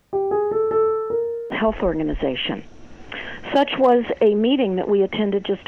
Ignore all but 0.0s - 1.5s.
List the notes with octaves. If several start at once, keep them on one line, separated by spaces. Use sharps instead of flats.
G4
G#4
A4
A4
A#4